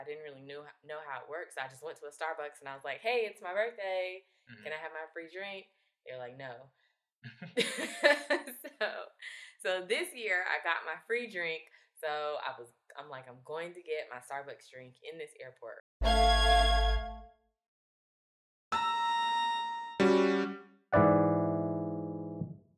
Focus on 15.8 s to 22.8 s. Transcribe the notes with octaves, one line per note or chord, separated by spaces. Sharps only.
G#1 A3 F5 G#6
A#5 E6
G3 C#4 F#4
G#2 E3 E4 D5 F#5